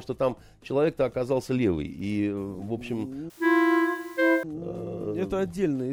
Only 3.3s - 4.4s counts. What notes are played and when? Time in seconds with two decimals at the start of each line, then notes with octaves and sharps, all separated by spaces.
3.40 E4 F4
4.18 E4 C5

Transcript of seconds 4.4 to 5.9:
э, Это отдельная